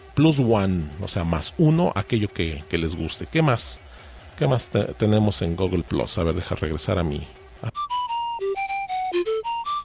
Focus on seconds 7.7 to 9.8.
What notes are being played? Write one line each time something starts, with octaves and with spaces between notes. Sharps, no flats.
D6
B5
A#5
G4
G5
G5
F#5
F4
A4
A#5
D6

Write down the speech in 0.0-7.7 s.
plus one, o sea, más uno, aquello que, les guste. ¿Qué más? ¿Qué más tenemos en Google Plus? A ver, deja regresar a mi, a